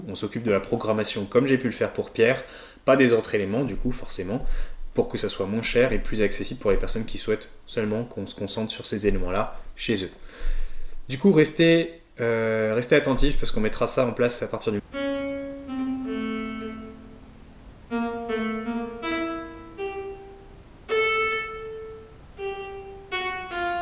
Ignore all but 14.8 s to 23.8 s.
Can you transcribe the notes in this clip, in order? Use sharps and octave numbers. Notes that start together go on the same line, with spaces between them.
C#4
C4
A3
A#3
A3
A#3
E4
G4
A4
G4
F#4
F4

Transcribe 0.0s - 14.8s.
On s'occupe de la programmation comme j'ai pu le faire pour Pierre, pas des autres éléments du coup forcément, pour que ça soit moins cher et plus accessible pour les personnes qui souhaitent seulement qu'on se concentre sur ces éléments-là chez eux. Du coup, restez, euh, restez attentifs parce qu'on mettra ça en place à partir du